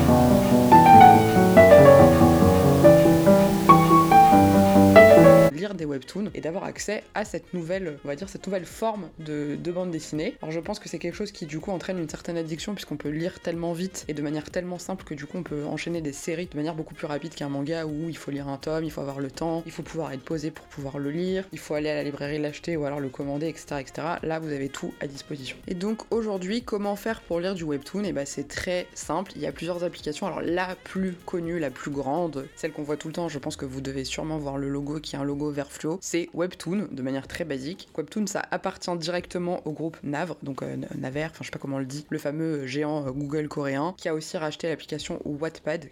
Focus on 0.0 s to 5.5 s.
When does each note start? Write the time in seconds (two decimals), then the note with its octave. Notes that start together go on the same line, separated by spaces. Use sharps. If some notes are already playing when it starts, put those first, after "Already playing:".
Already playing: E2 C#3
0.08 B2
0.30 G3
0.51 B2
0.72 E3 A5
0.86 G5
0.93 A2
1.01 F#5
1.14 A2
1.36 F#3
1.56 F#2 E5
1.71 D5
1.78 C#3
1.85 C#5
1.99 E2
2.20 E2
2.42 F#2
2.63 C#3
2.84 E3 D5
3.05 E3
3.26 G3
3.48 G3
3.69 E3 C#6
3.90 E3
4.11 A3 G5
4.32 G2
4.54 G3
4.75 G2
4.96 A3 E5
5.10 D5
5.17 E3
5.24 C#5